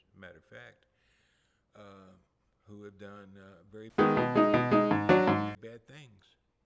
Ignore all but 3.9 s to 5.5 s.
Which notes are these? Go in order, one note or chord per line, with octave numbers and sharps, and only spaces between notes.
D#3 G#3 B3
B2
G#3 D#4
B2
G#3 D#4
G#2
F#3 D4 F#4
G#2